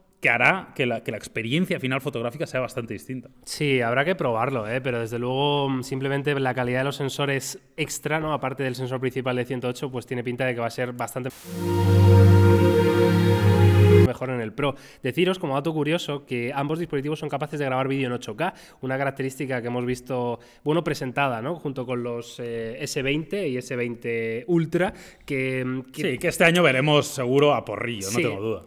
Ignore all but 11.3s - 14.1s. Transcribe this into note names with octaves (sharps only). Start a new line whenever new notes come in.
G2 F3 A#4
G#2 F3 A#4
G2 F3 G#4
G#4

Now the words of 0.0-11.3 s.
que hará que la, que la, experiencia final fotográfica sea bastante distinta. Sí, habrá que probarlo, ¿eh? pero desde luego simplemente la calidad de los sensores extra, ¿no? aparte del sensor principal de 108, pues tiene pinta de que va a ser bastante